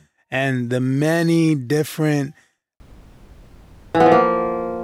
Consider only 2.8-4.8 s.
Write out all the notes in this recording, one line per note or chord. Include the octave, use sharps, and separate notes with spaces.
E3
B3
F3
A#3